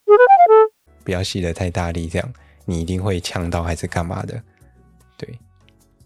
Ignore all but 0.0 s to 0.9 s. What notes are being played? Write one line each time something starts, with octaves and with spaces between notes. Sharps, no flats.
G#4
B4
G5
F5
A4